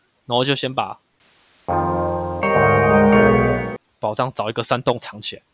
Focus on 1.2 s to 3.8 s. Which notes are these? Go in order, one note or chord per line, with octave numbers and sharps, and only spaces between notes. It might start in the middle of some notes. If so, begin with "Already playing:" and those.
F2 D#3 F3
G3 A#4 C5 C#5 D#5 G5
D2 G#2
G#3
B1 B3 C#5 F5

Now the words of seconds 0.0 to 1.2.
然后就先把